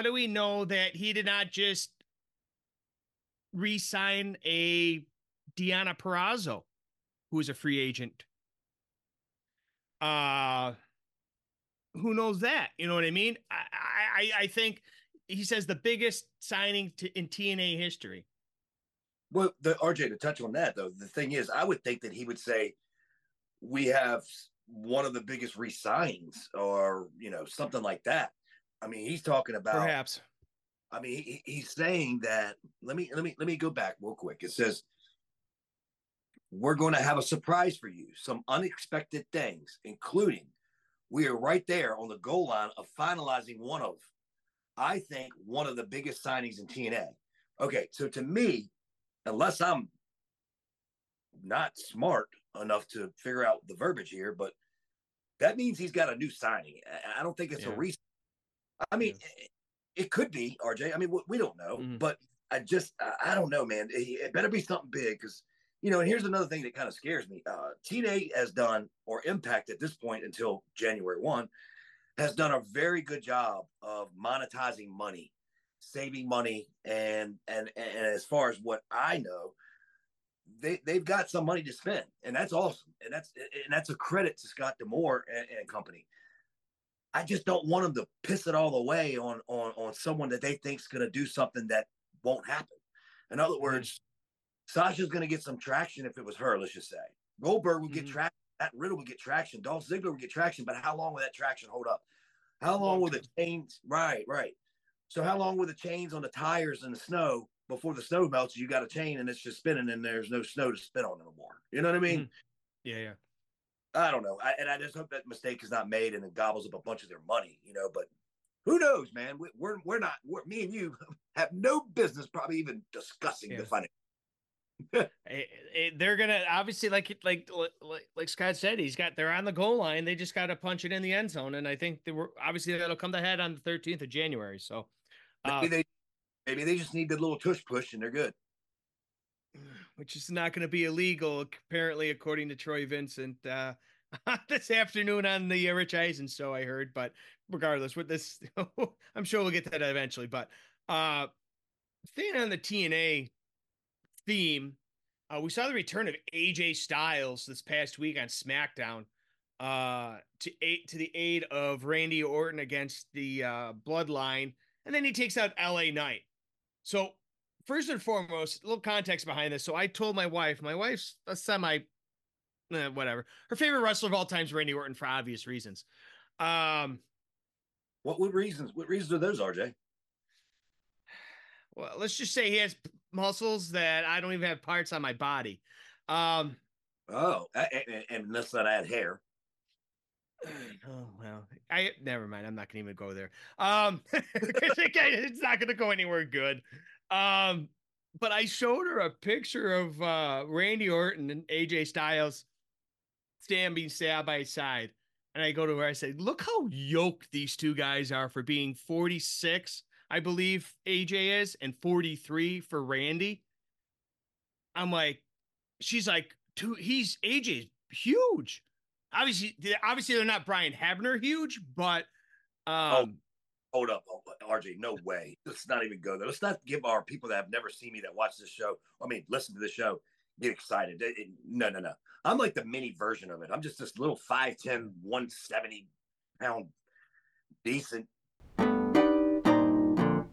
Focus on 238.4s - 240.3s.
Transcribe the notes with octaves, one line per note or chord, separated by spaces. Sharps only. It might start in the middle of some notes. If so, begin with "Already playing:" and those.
G2 A3 B3
D4 D#4 G4 B4 D5 F#5
G2 A#2 D#4 C5 D5 A#5
F2 A#2 D3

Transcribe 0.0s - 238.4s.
do we know that he did not just re sign a Deanna Purrazzo, who is a free agent? Uh, who knows that? You know what I mean? I, I, I think he says the biggest signing to, in TNA history. Well, the RJ to touch on that though, the thing is, I would think that he would say we have one of the biggest resigns or you know something like that. I mean, he's talking about perhaps. I mean, he, he's saying that. Let me let me let me go back real quick. It says we're going to have a surprise for you, some unexpected things, including we are right there on the goal line of finalizing one of, I think, one of the biggest signings in TNA. Okay, so to me, unless I'm not smart enough to figure out the verbiage here, but that means he's got a new signing. I don't think it's yeah. a recent. I mean, yeah. it, it, could be RJ. I mean, we don't know, mm-hmm. but I just I don't know, man. It, it better be something big because you know. And here's another thing that kind of scares me. Uh, TNA has done or Impact at this point until January one has done a very good job of monetizing money saving money and and and as far as what I know, they they've got some money to spend, and that's awesome, and that's and that's a credit to Scott D'Amore and, and company. I just don't want them to piss it all away on on on someone that they think's going to do something that won't happen. In other words, Sasha's going to get some traction if it was her. Let's just say Goldberg would get mm-hmm. traction. That Riddle would get traction. Dolph Ziggler would get traction. But how long will that traction hold up? How long will the chains? Right, right. So how long were the chains on the tires in the snow before the snow melts? You got a chain and it's just spinning, and there's no snow to spin on anymore. You know what I mean? Mm-hmm. Yeah, yeah. I don't know. I, and I just hope that mistake is not made and it gobbles up a bunch of their money, you know. But who knows, man? We, we're we're not. We're, me and you have no business probably even discussing yeah. the financial they're gonna obviously like like like like Scott said, he's got they're on the goal line. They just got to punch it in the end zone, and I think they were obviously that'll come to head on the 13th of January. So uh, maybe they maybe they just need the little tush push and they're good. Which is not going to be illegal, apparently, according to Troy Vincent uh, this afternoon on the uh, Rich Eisen show. I heard, but regardless, with this, I'm sure we'll get to that eventually. But uh, staying on the TNA theme, uh, we saw the return of AJ Styles this past week on SmackDown uh, to aid, to the aid of Randy Orton against the uh, Bloodline, and then he takes out LA Knight. So first and foremost, a little context behind this. So I told my wife, my wife's a semi, eh, whatever. Her favorite wrestler of all time is Randy Orton for obvious reasons. Um, what what reasons? What reasons are those, RJ? well, let's just say he has muscles that I don't even have parts on my body. Um, oh, and, and unless that I had hair. Oh well, I never mind. I'm not gonna even go there. Um, it's not gonna go anywhere good. Um, but I showed her a picture of uh Randy Orton and AJ Styles standing side by side, and I go to her. I said, "Look how yoked these two guys are for being 46 I believe AJ is, and 43 for Randy. I'm like, she's like, he's AJ's huge. Obviously, obviously they're not Brian Hebner huge, but um, oh, hold up, oh, RJ, no way. Let's not even go there. Let's not give our people that have never seen me that watch this show. I mean, listen to the show, get excited. It, it, no, no, no. I'm like the mini version of it. I'm just this little 5'10, 170 pound decent